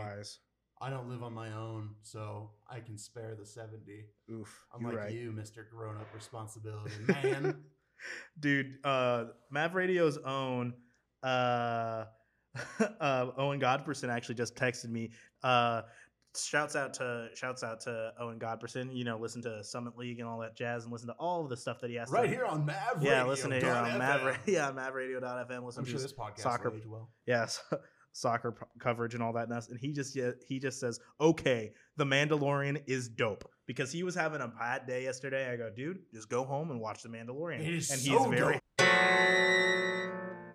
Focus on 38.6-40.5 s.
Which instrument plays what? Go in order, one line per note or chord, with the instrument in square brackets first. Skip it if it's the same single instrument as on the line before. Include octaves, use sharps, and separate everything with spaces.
[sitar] A#2 F3 A3 [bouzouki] F#3 [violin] A#6 B6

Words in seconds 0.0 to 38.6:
wise. I don't live on my own, so I can spare the 70. Oof, Unlike you're right. you, Mr. Grown Up Responsibility Man. dude uh mav radio's own uh uh owen godperson actually just texted me uh shouts out to shouts out to owen godperson you know listen to summit league and all that jazz and listen to all of the stuff that he has right to, here on Mav Radio. yeah Radio listen to here on mav. Yeah mavradio.fm listen I'm to sure this podcast soccer will age well. yes soccer p- coverage and all that mess and he just yeah, he just says okay the mandalorian is dope because he was having a bad day yesterday i go dude just go home and watch the mandalorian and so he's very dope.